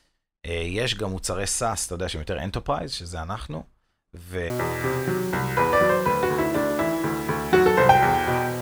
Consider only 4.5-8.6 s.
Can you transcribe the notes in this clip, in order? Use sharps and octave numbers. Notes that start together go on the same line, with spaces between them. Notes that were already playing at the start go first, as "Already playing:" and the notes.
Already playing: B2
E2
C3
F#3
C2
E2 B4
D5
F#3
C5
D2 B4
F#4
D2
E4
D2 D4
E3 E4
D2
D2
F#3 F#4
A4
C2 C5
G5
E2
B2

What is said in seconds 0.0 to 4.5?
אה, יש גם מוצרי SaaS, אתה יודע, שהם יותר enterprise, שזה אנחנו,